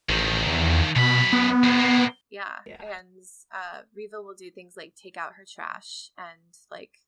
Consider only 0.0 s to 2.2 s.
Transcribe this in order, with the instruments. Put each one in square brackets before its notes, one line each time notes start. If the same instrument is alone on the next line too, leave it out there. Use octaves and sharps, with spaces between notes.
[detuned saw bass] A1 [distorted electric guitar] D#3 F3
[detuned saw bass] E2
[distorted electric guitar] F#2 B5 [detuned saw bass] B2
[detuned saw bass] B3
[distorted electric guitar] F2 C3
B2 A#3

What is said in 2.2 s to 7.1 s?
Yeah. Yeah. And uh, Riva will do things like take out her trash and like